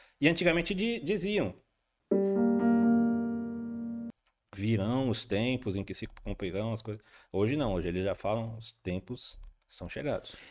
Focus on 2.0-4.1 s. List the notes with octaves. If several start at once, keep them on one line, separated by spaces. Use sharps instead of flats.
G3
A#3
A#3
A#3